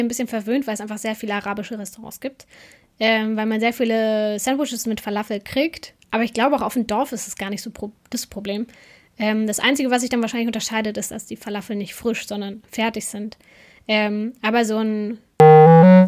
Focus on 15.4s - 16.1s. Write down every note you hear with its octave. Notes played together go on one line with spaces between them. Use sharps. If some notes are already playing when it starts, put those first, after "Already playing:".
Already playing: D#3
E3
F#3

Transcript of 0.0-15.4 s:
ein bisschen verwöhnt, weil es einfach sehr viele arabische Restaurants gibt. Ähm, weil man sehr viele Sandwiches mit Falafel kriegt. Aber ich glaube, auch auf dem Dorf ist es gar nicht so pro das Problem. Ähm, das Einzige, was sich dann wahrscheinlich unterscheidet, ist, dass die Falafel nicht frisch, sondern fertig sind. Ähm, aber so ein